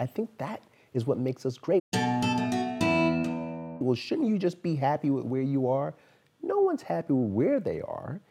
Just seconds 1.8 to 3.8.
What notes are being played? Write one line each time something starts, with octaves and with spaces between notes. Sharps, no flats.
B2 A4
A4
A3
F#4
E2 E4
E2